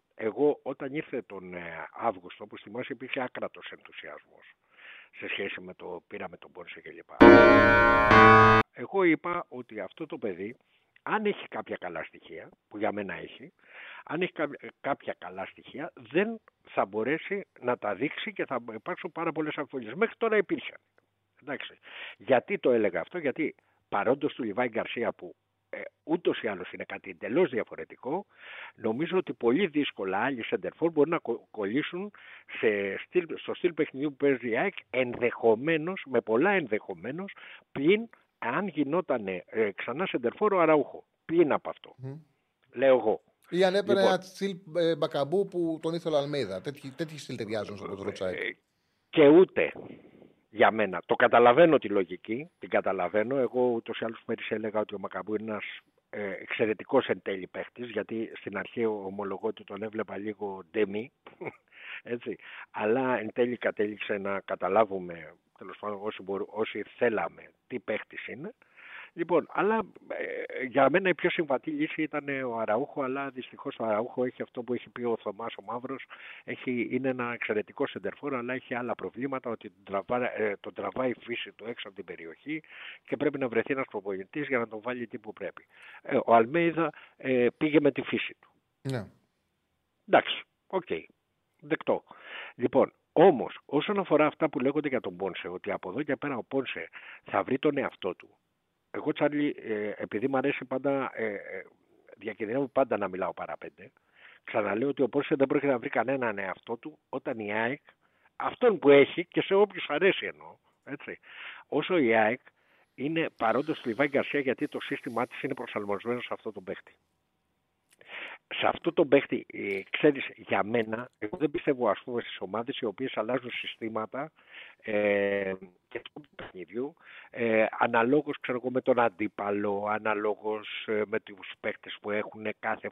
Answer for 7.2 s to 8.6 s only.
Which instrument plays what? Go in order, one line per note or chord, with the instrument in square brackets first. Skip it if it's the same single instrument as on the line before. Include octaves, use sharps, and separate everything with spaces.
[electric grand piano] G#2 [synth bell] C#4 F4 A#4 D5
[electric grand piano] A2